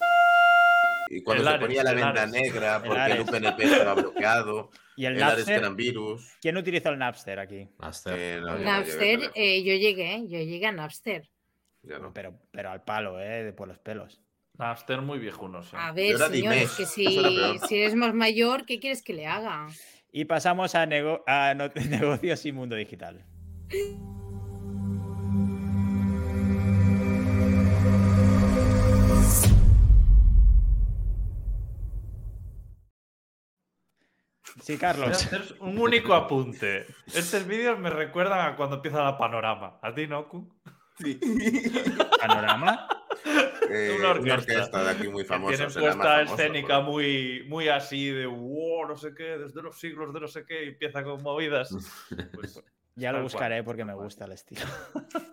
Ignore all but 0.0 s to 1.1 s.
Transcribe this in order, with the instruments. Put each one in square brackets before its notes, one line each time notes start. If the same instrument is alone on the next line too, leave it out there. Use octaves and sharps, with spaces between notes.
[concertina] F5